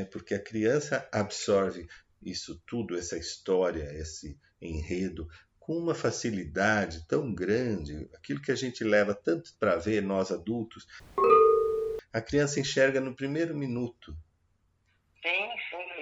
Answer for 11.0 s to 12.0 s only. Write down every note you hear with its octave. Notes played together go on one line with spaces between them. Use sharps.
G4
A#4
A4